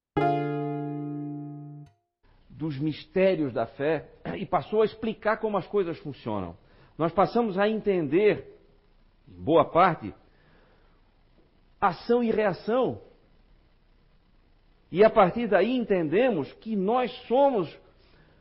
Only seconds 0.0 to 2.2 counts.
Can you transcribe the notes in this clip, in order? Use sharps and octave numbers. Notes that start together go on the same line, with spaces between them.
D3 F4 G#4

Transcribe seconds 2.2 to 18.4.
dos mistérios da fé e passou a explicar como as coisas funcionam. Nós passamos a entender, em boa parte, ação e reação. E a partir daí entendemos que nós somos